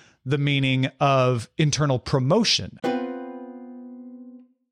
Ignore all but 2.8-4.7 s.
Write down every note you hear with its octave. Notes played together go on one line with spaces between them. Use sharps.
B3 C4 F4 B4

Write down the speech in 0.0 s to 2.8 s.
the meaning of internal promotion.